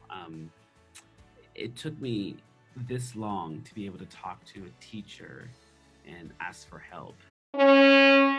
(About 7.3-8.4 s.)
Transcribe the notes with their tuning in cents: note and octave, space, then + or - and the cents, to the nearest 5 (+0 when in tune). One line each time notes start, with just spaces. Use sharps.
C#4 -15